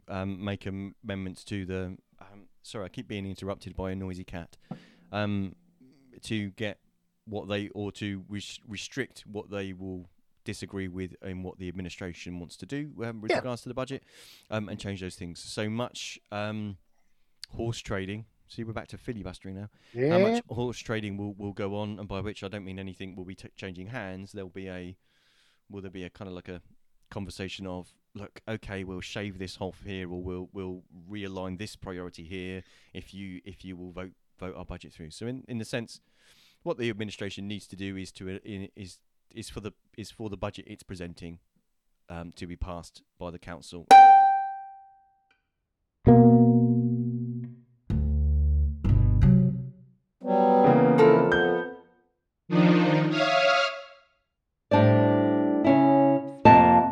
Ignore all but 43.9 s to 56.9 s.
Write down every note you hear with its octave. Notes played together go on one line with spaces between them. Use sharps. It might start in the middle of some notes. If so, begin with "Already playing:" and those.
G5
B2 A#3
D2
G1 B2
C3 F#3
F#3 G3 B3
C#3 E3 A#3
F2 E4 F4 A4 A#4
B3 G6
D#3 F3 D4 D#4
C#5 E5 F5 D#6 F6
A2 G3 D4 C5 D5
C#3 C#4 E4
F2 C3 A#3 D#5 F5 A5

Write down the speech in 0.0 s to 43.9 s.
um, make amendments to the. Um, sorry, I keep being interrupted by a noisy cat. Um, to get what they or to res- restrict what they will disagree with in what the administration wants to do um, with Yeah. regards to the budget, um, and change those things. So much um, horse trading. See, we're back to filibustering now. Yeah. How much horse trading will, will go on, and by which I don't mean anything will be t- changing hands. There'll be a will there be a kind of like a conversation of look, okay, we'll shave this off here, or we'll we'll realign this priority here if you if you will vote vote our budget through. So in in the sense, what the administration needs to do is to uh, in, is is for the is for the budget it's presenting um, to be passed by the council